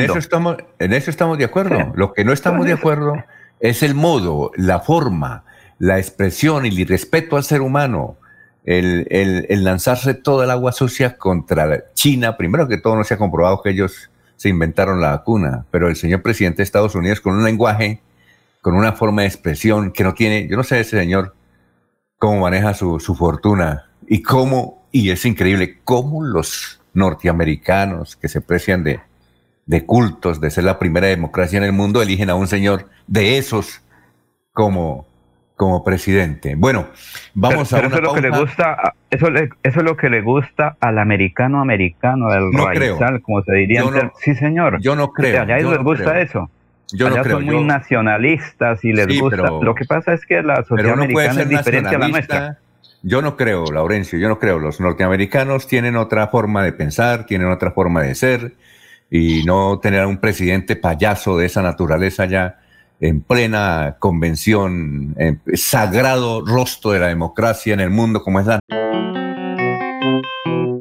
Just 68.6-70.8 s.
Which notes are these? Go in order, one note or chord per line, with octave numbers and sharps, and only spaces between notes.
A2 A3
F#3
C4
F#3
B2 F#4
C4
C3 C5
C5
B2 E3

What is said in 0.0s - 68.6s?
eso estamos, en eso estamos de acuerdo. Sí. Lo que no estamos de acuerdo es el modo, la forma, la expresión y el irrespeto al ser humano. El, el- el lanzarse toda el agua sucia contra China. Primero que todo, no se ha comprobado que ellos se inventaron la vacuna, pero el señor presidente de Estados Unidos con un lenguaje, con una forma de expresión que no tiene, yo no sé ese señor cómo maneja su, su fortuna y cómo, y es increíble, cómo los norteamericanos que se precian de, de cultos, de ser la primera democracia en el mundo, eligen a un señor de esos como, como presidente. Bueno, vamos Pero- a pero una eso es lo que le pausa. gusta, eso, le- eso es lo que le gusta al americano americano, al No creo. raizal, como se diría. No- sí, señor. Yo no creo. Allá yo les no gusta creo. eso. Yo no creo. son muy yo- nacionalistas y les Sí, gusta. pero- Lo que pasa es que la sociedad americana es diferente a la nuestra. Yo no creo, Laurencio, yo no creo. Los norteamericanos tienen otra forma de pensar, tienen otra forma de ser, y no tener a un presidente payaso de esa naturaleza ya en plena convención, en sagrado rostro de la democracia en el mundo como es las